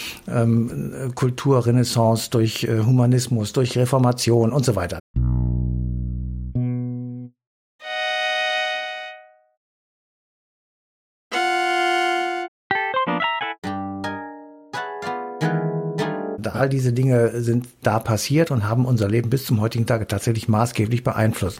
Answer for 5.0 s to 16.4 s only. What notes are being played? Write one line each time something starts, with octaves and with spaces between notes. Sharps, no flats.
B1
B2
D#5 F#5
F4 F#5
G4 A4
C5 C6
F3 A#3 B3 D4 A#4
E5 F5 A#5
E4 A4 F#5 G#5
G2 G3 G4
A#4 D#5 G#5
G#4 B4 C#5 E5 F#5 A5
B3 F4 C5 D5 F5
D#3 E3 G#3 B3 F4 B4
G3 A3 D4 D#4 F4 G#4